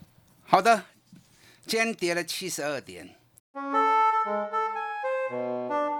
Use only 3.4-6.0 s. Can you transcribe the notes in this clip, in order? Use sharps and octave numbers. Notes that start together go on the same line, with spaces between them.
C#4
A4
A4
G#3
A4
G#5
C5
B2
D4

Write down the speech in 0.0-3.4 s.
好的。今天跌了七十二点，